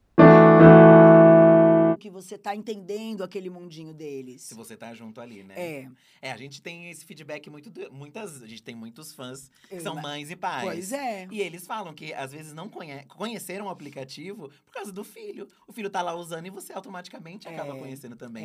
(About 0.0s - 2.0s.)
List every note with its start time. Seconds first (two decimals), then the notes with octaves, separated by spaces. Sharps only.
0.18 E3 A3 D4 F#4
0.59 E3 A3 D4 F#4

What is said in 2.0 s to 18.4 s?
que você tá entendendo aquele mundinho deles. Se você tá junto ali, né? É. É, a gente tem esse feedback muito. muitas, a gente tem muitos fãs que Eu são mães e pais. Pois é. E eles falam que às vezes não conhe conheceram o aplicativo por causa do filho. O filho tá lá usando e você automaticamente automaticamente acaba É, conhecendo também.